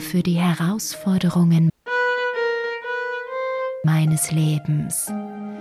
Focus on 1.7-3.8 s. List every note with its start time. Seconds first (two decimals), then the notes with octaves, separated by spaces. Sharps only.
1.88 B4
2.35 A#4
2.82 B4
3.28 C5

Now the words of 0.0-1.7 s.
für die Herausforderungen